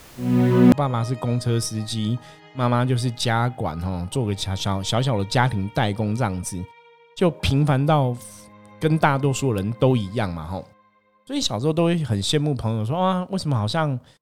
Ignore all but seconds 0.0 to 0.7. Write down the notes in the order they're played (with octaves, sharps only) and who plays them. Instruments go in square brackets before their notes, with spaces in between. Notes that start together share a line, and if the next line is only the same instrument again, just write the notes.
[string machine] B2 F#3 B3